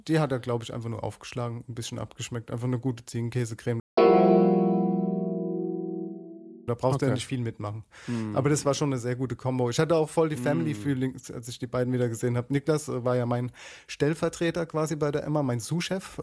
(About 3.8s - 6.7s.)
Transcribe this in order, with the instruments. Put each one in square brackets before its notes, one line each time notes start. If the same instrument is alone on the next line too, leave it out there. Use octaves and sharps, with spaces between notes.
[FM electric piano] F3 G3 A#3 E4 F#4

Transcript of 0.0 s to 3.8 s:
die hat er, glaube ich, einfach nur aufgeschlagen, ein bisschen abgeschmeckt. Einfach eine gute Ziegenkäsecreme.